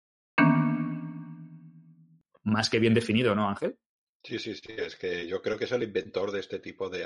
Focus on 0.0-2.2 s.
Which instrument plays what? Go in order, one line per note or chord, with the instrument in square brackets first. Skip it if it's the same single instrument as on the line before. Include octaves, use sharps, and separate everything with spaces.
[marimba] D#3 E3 A#3 B3 C#4 D4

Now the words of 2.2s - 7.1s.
más que bien definido, ¿no, Ángel? Sí, sí, sí, es que yo creo que es el inventor de este tipo de.